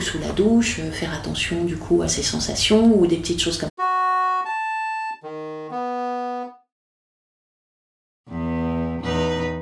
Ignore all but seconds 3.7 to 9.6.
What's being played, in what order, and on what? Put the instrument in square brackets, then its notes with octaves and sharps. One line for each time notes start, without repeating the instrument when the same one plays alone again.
[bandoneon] F#4
A5
D#3
B3
[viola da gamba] E2 B3
E2 D#4 B4